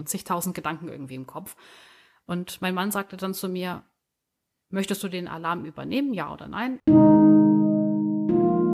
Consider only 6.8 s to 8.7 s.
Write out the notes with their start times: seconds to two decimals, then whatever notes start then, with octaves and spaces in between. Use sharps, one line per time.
6.88 C3 D#3 G#3 D#4
8.28 C3 F3 A#3 F4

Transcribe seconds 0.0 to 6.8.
und zigtausend Gedanken irgendwie im Kopf. Und mein Mann sagte dann zu mir, möchtest du den Alarm übernehmen, ja oder nein?